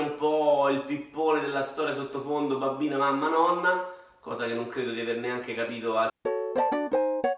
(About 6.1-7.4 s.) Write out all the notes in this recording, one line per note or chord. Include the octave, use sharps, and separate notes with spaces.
F#4 A4 C#5
C5 D5 D#5 A5
D4 F#4 D5
D#4 C5 G#5
C#5 F#5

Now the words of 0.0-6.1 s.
un po' il pippone della storia sottofondo bambina, mamma, nonna, cosa che non credo di aver neanche capito al